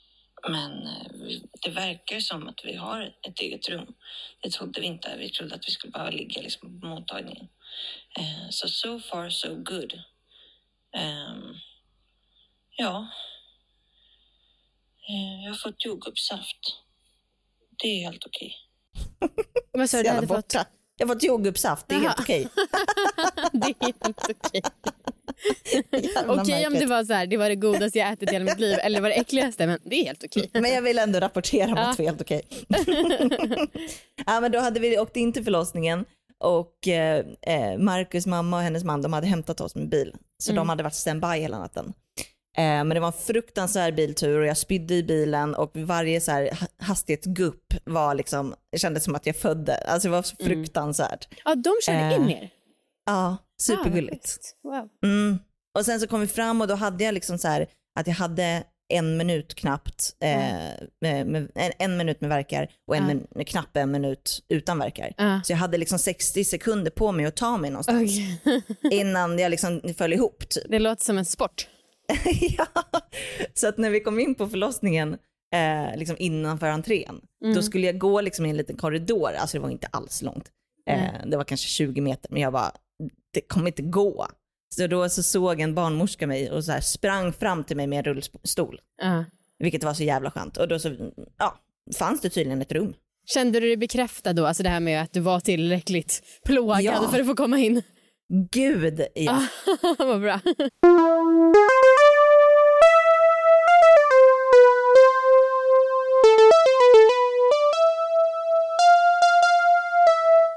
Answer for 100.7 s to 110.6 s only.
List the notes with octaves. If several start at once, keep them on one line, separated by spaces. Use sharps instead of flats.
F4
E4
G#4
C5
C5
D5
E5
F5
E5
D5
C5
B4
C5
A4
A4
E5
C5
B4
A4
B4
D5
E5
F5
F5
F5
E5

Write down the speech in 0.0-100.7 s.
men eh, det verkar som att vi har ett eget rum. Det trodde vi inte. Vi trodde att vi skulle bara ligga liksom på mottagningen. Eh, Så so far so good. Ehm, ja. Eh, Jag har fått jordgubbssaft. Det är helt okej. Vad sa du? Jag har fått jordgubbssaft, det är helt okej. Det är helt okej. Okej om märkligt. det var så här, det var det godaste jag ätit i hela mitt liv eller var det äckligaste, men det är helt okej. Men jag vill ändå rapportera om att det var helt okej. ja, men då hade vi åkt in till förlossningen och eh, eh, Marcus mamma och hennes man de hade hämtat oss med bil. Så de hade varit standby hela natten. Eh, men det var en fruktansvärd biltur och jag spydde i bilen och varje så här ha- hastighetsgupp var liksom, det kändes som att jag födde. Alltså det var så fruktansvärt. Ja, de körde Eh, in er? Ja, Ah, supergulligt. schysst. Wow. Mm. Och sen så kom vi fram och då hade jag liksom så här att jag hade en minut knappt, eh, med, med, en, en minut med verkar och en Ja. min, knappt en minut utan verkar. Ja. Så jag hade liksom 60 sekunder på mig att ta mig någonstans Okej. innan jag liksom föll ihop typ. Det låter som en sport. ja. Så att när vi kom in på förlossningen, eh, liksom innanför entrén, Mm. då skulle jag gå liksom i en liten korridor, alltså det var inte alls långt. Eh, det var kanske 20 meter, men jag bara, det kommer inte gå. Så då så såg en barnmorska mig och så här sprang fram till mig med en rullstol, Ja. vilket var så jävla skönt. Och då så, ja, fanns det tydligen ett rum. Kände du dig bekräftad då, alltså det här med att du var tillräckligt plågad Ja. för att få komma in? Gud, ja. Vad bra.